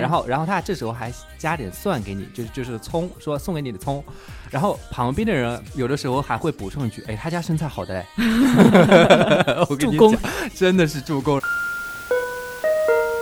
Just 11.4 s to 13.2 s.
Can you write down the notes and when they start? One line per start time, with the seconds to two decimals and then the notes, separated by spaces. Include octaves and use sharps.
11.43 F6
12.11 B4
12.64 D#5
12.88 A#4